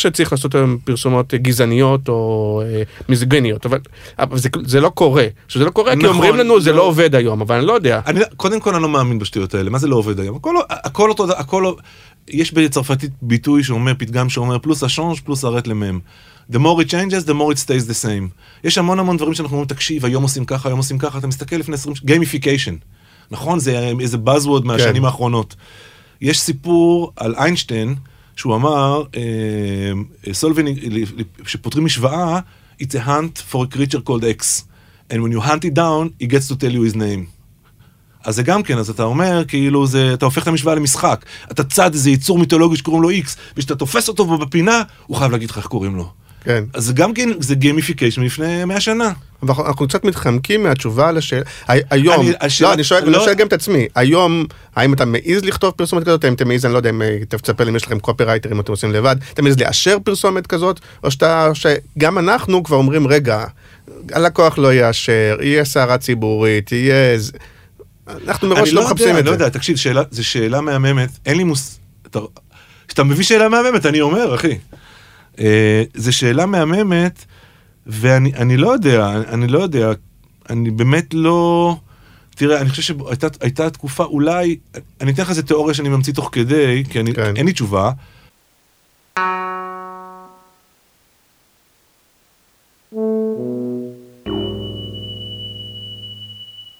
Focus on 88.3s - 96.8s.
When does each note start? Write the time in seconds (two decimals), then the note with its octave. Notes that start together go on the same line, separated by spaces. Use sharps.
89.17 F#3
92.94 A3
93.36 B2
94.26 B1 G#2 D#4 F4 G4 F#7